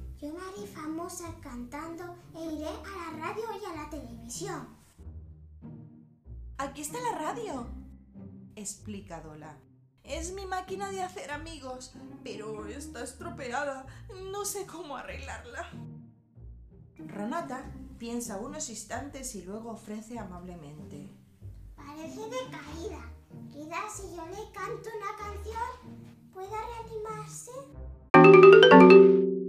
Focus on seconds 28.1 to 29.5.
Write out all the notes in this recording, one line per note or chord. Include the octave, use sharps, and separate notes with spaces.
E3 B3 D4 F#4
G4
F#4
G4
A4
B4
F#3 C4 A4
F#4
G4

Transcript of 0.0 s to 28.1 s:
yo me haré famosa cantando e iré a la radio y a la televisión. Aquí está la radio. Explica Dola. Es mi máquina de hacer amigos, pero está estropeada. No sé cómo arreglarla. Ranata piensa unos instantes y luego ofrece amablemente. Parece decaída. Quizás si yo le canto una canción, pueda reanimarse.